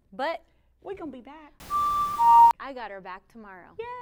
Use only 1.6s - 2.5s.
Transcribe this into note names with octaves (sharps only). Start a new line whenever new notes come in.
D6
A#5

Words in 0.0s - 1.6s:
But We're going to be back.